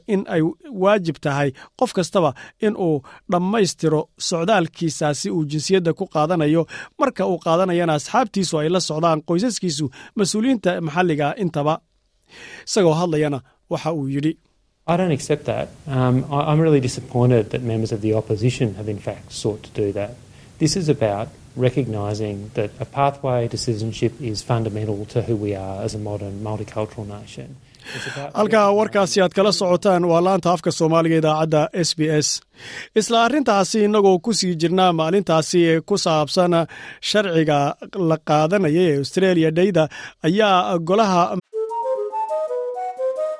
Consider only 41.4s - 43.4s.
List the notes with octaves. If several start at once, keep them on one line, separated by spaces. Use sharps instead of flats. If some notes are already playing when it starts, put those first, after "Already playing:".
A4
A#5
C5
G#4
A5
D#5
B4
F#5
C5
D#5